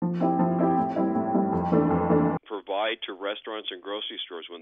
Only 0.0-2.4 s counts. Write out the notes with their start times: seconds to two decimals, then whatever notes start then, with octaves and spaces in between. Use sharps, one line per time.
0.02 F3
0.20 C4 E4 G4
0.39 F3
0.58 C4 E4 G4
0.78 A2
0.96 G3 C4 E4
1.15 A2
1.34 G3 C4 E4
1.53 F2
1.72 E3 A3 D4
1.91 F2
2.10 E3 A3 D4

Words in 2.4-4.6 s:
provide to restaurants and grocery stores when